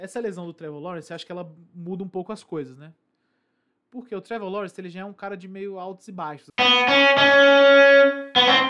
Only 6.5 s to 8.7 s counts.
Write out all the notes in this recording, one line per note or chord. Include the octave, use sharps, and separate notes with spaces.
B3
C#4
C#4
B3
C4